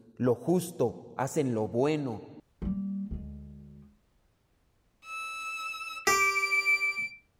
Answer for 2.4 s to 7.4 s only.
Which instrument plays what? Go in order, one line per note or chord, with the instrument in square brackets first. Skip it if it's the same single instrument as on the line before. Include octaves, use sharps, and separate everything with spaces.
[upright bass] G3 A#3
D2 G#3
[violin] E6
[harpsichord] G4 [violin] D7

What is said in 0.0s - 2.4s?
Lo justo, hacen lo bueno,